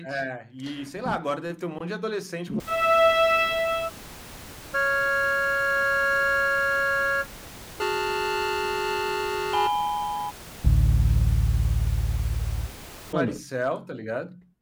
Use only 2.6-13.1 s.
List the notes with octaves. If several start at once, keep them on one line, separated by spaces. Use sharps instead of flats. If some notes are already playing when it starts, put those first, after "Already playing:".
E5
C#5 F6
F#4 G#4 A5 F6 F#6
G#5 B5 G7
A1 D2